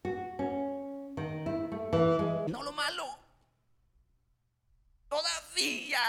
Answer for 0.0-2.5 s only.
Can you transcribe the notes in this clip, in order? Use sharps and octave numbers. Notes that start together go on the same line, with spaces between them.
F#4
C#4
D#3
E4
A3
E3
G#3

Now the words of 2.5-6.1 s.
no lo malo? Todavía,